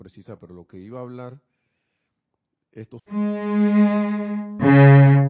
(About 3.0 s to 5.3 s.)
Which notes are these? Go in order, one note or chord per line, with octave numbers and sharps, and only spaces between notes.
G#3
C#3